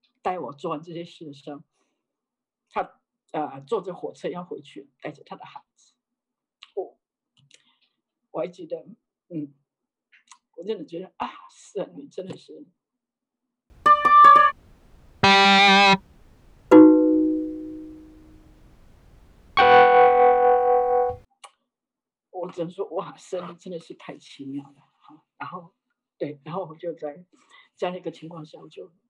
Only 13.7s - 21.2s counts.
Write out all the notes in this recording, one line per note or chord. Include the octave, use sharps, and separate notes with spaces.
D5
D6
C#5
D5
G3
D#4 F#4 B4
B4 F#5 G5 C#6